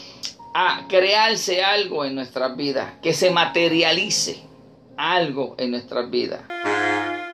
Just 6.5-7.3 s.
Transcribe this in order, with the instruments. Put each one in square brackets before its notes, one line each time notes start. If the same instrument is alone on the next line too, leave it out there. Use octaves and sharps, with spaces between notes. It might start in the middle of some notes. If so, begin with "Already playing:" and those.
Already playing: [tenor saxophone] F4
[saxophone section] G#2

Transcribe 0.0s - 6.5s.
a crearse algo en nuestras vidas, que se materialice algo en nuestras vidas.